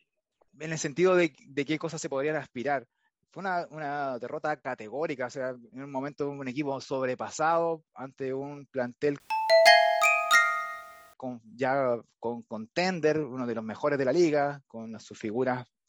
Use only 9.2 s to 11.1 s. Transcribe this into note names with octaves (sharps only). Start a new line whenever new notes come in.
A5
E5
F5 G#5 G#6 A#6 C7 G7
D#6 D7 D#7
D#6 F6 A#6 C7